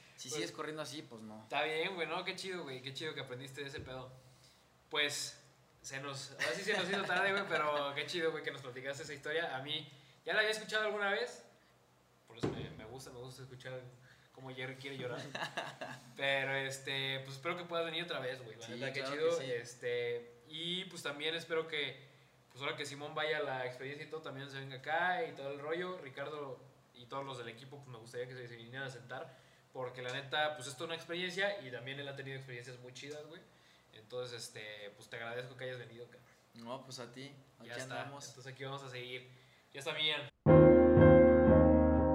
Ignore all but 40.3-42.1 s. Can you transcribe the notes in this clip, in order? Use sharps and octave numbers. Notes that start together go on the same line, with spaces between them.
D#2 D#3 C4 F4 C5
D#2 D#3 C4 F4 C5
D#2 D#3 C4 D#4
D#3 C4 D#4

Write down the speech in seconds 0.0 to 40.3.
si Pues- sigues corriendo así, pues no. Está bien, güey, no, qué chido, güey, qué chido que aprendiste de ese pedo. pues se nos, ahora sí se nos hizo tarde, güey, pero qué chido, güey, que nos platicaste esa historia. A mí, ya la había escuchado alguna vez, por eso me, me gusta, me gusta escuchar como Jerry quiere llorar. Pero este, pues espero que puedas venir otra vez, güey. La Sí, qué chido. que sí. Este, y pues también espero que, pues ahora que Simón vaya a la experiencia y todo, también se venga acá y todo el rollo. Ricardo y todos los del equipo, pues me gustaría que se vinieran a sentar. Porque la neta, pues esto es una experiencia y también él ha tenido experiencias muy chidas, güey. Entonces, este, pues te agradezco que hayas venido, cabrón. No, pues a ti. Aquí Ya está. andamos. Entonces aquí vamos a seguir. Ya está bien.